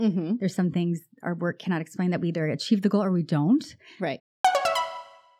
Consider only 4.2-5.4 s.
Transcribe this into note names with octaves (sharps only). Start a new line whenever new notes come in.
F#5
C#5
E5
B5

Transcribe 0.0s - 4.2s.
Mhm. There's some things our work cannot explain that we either achieve the goal or we don't. right.